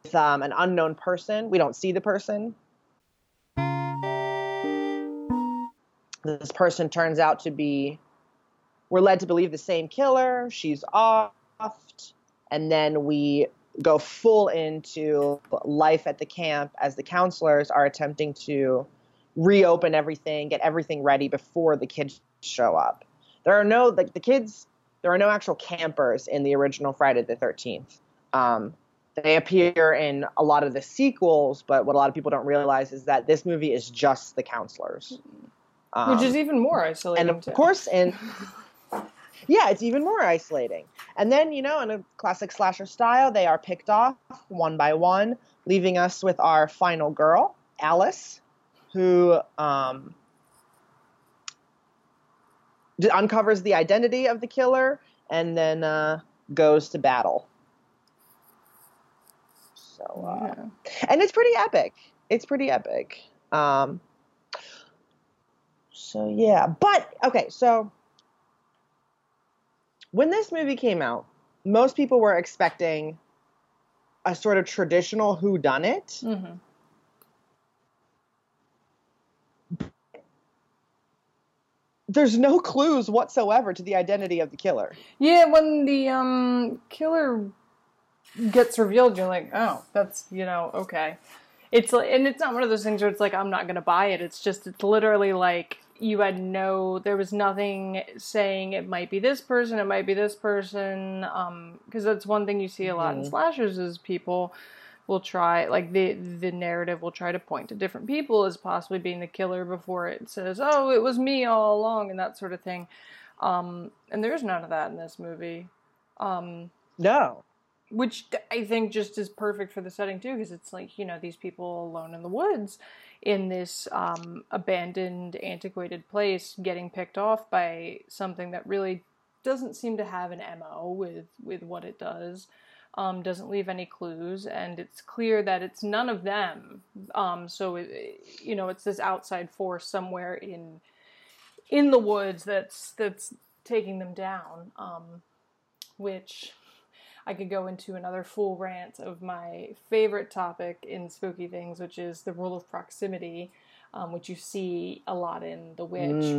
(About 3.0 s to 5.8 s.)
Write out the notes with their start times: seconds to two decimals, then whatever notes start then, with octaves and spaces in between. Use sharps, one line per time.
3.57 C#3 F4 A#5
4.03 G4 D5 E5
4.64 D4 A#4
5.30 B3 A#5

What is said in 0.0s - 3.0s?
um, an unknown person. We don't see the person.